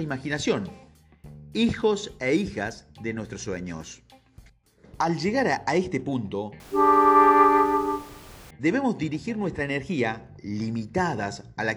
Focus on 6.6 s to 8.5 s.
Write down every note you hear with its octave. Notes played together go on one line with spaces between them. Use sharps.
D4 G4 G#4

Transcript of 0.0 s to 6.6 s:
imaginación, hijos e hijas de nuestros sueños. Al llegar a, este punto,